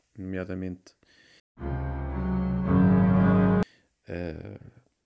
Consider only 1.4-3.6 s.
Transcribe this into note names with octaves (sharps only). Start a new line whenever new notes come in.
C#2 C3 F3
F#3
G#1 F#2 C#3
G#3